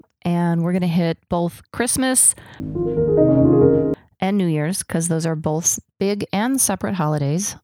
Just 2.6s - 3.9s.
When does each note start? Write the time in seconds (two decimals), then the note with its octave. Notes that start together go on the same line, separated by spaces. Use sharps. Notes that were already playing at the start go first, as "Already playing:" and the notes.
Already playing: G#1
2.75 F3 F4
2.85 A#4
2.96 D#2 A#4
3.08 G#4
3.17 F1 D#4
3.28 C#4
3.36 D#2 D#4
3.45 F4
3.52 G#4
3.61 C#3 A#4